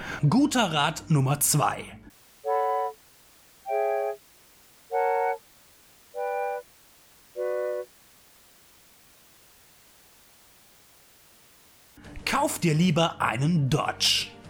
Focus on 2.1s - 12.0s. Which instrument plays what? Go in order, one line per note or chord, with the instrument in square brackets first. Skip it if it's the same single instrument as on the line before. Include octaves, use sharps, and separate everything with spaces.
[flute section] A4 C#5 F#5 B5
G#4 C#5 E5 G5
A#4 C#5 F#5 A5
B4 D5 G5
F#4 B4 D5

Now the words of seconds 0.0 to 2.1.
Guter Rat Nummer 2.